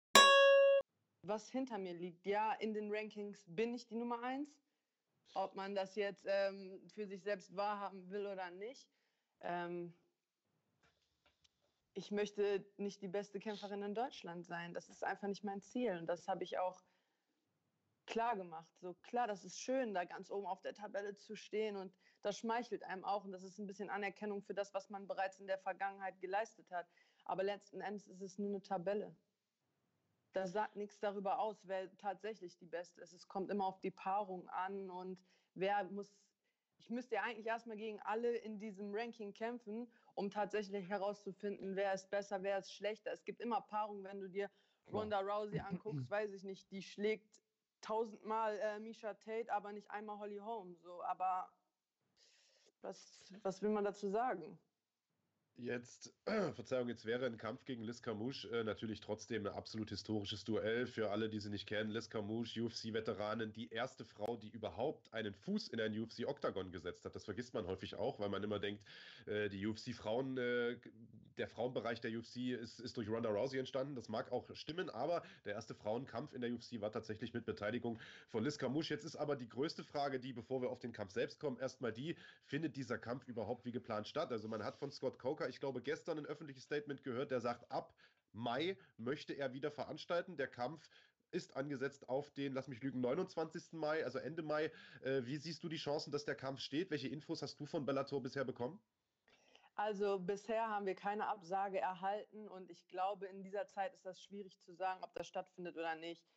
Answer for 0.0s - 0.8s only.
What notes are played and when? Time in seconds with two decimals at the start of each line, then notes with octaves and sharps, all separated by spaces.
0.15 C#5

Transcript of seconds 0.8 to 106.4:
was hinter mir liegt. Ja, in den Rankings bin ich die Nummer eins. Ob man das jetzt ähm, für sich selbst wahrhaben will oder nicht. Ähm, ich möchte nicht die beste Kämpferin in Deutschland sein. Das ist einfach nicht mein Ziel. Und das habe ich auch klar gemacht. So klar, das ist schön, da ganz oben auf der Tabelle zu stehen und das schmeichelt einem auch und das ist ein bisschen Anerkennung für das, was man bereits in der Vergangenheit geleistet hat. Aber letzten Endes ist es nur eine Tabelle das sagt nichts darüber aus, wer tatsächlich die Beste ist. Es kommt immer auf die Paarung an und wer muss. Ich müsste ja eigentlich erstmal gegen alle in diesem Ranking kämpfen, um tatsächlich herauszufinden, wer ist besser, wer ist schlechter. Es gibt immer Paarungen, wenn du dir Ronda Rousey anguckst, weiß ich nicht, die schlägt tausendmal äh, Misha Tate, aber nicht einmal Holly Holm. So, aber was, was will man dazu sagen? Jetzt, Verzeihung, jetzt wäre ein Kampf gegen Liz Carmouche äh, natürlich trotzdem ein absolut historisches Duell. Für alle, die sie nicht kennen, Liz Carmouche, UFC-Veteranin, die erste Frau, die überhaupt einen Fuß in ein UFC-Oktagon gesetzt hat. Das vergisst man häufig auch, weil man immer denkt, äh, die UFC-Frauen, äh, der Frauenbereich der UFC ist, ist durch Ronda Rousey entstanden. Das mag auch stimmen, aber der erste Frauenkampf in der UFC war tatsächlich mit Beteiligung von Liz Carmouche. Jetzt ist aber die größte Frage, die, bevor wir auf den Kampf selbst kommen, erstmal die, findet dieser Kampf überhaupt wie geplant statt? Also man hat von Scott Coker ich glaube, gestern ein öffentliches Statement gehört, der sagt, ab Mai möchte er wieder veranstalten. Der Kampf ist angesetzt auf den, lass mich lügen, 29. Mai, also Ende Mai. Äh, wie siehst du die Chancen, dass der Kampf steht? Welche Infos hast du von Bellator bisher bekommen? Also bisher haben wir keine Absage erhalten und ich glaube, in dieser Zeit ist das schwierig zu sagen, ob das stattfindet oder nicht.